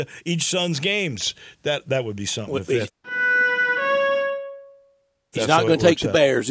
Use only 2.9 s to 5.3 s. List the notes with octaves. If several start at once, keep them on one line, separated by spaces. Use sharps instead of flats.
B4
C#5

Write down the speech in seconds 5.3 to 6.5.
he's not going to take the out. Bears.